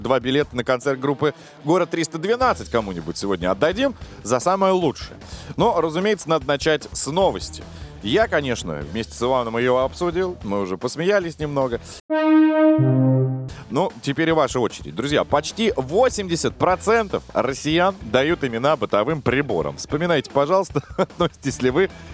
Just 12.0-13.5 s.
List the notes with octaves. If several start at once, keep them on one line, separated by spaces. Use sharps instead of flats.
D#4
C3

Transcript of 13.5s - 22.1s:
Ну, теперь и ваша очередь. Друзья, почти 80% россиян дают имена бытовым приборам. Вспоминайте, пожалуйста, относитесь ли вы